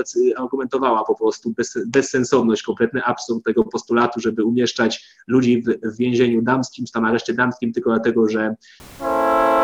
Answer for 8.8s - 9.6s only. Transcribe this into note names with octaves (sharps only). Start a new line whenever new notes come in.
A#3 C#4 E4 A4 C5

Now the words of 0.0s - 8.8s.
argumentowała po prostu bez, bezsensowność, kompletny absurd tego postulatu, żeby umieszczać ludzi w, w więzieniu damskim, czy tam areszcie damskim tylko dlatego, że